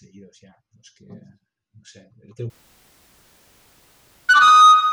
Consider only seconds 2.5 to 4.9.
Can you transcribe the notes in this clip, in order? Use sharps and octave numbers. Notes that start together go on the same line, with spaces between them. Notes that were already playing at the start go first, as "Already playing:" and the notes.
F#6
D6
D#6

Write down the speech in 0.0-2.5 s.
seguidos ya, los que, no sé, creo